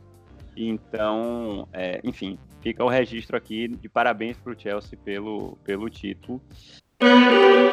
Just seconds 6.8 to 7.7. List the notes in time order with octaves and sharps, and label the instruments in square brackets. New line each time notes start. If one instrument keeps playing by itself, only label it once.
[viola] B3 [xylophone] C#5
[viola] G4 [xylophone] A#4
[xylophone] B4
C#5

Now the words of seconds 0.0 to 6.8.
Então, é, enfim, fica o registro aqui de parabéns para o Chelsea pelo, pelo título.